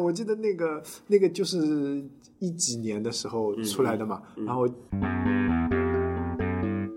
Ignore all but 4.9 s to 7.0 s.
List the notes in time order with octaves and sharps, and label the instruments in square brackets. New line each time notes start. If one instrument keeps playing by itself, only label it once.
[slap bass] G2
[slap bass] F#2 [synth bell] B3
[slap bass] G2 [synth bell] B3
[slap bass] E2 [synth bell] B3
[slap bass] F2 [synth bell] G4
[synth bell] G4
B3
[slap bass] F#2 [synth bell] A4
[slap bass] G2 [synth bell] E4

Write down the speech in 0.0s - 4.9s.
我记得那个那个就是一几年的时候出来的嘛，然后